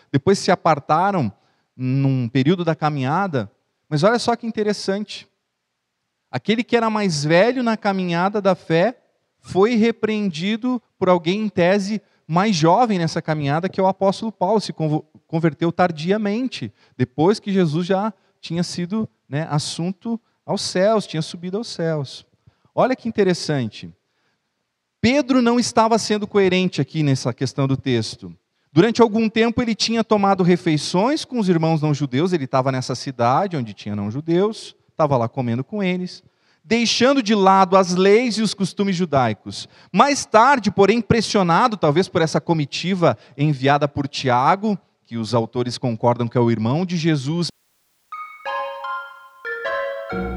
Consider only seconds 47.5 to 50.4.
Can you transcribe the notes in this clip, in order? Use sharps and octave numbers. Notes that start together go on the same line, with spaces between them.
D#6 C#7
C#5 G#5 A#5 C6
C6 F6
A#4 A6
C#5 E5 C6 C#6 E6 G6
B1 A#2 A#4 F#5 F6